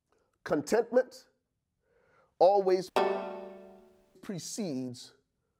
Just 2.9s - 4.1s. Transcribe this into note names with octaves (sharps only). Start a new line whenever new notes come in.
G3 A3 F#4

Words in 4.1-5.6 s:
precedes